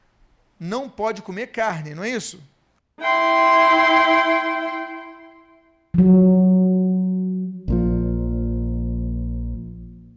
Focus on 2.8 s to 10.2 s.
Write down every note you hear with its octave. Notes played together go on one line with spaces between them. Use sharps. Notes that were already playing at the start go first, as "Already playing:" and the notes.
E4 G5 C6
F3 F#3
A#1 A#2 F3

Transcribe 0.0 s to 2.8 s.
não pode comer carne, não é isso?